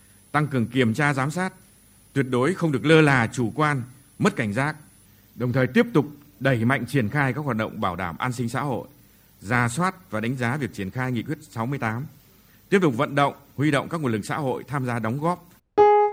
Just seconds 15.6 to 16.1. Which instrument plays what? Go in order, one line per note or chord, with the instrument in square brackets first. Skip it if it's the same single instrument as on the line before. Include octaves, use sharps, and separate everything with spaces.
[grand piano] G#4